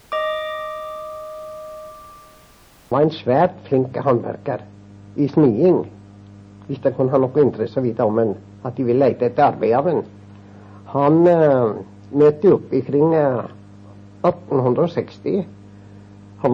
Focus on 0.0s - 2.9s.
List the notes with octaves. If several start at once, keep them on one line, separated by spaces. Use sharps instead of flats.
D#5 D6